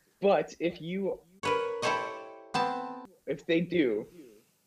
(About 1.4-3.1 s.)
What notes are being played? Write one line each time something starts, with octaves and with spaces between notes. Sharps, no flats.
A#4 B4 C#5
E4 G4 A4 C5 C#5 D#5
B3 C4 A5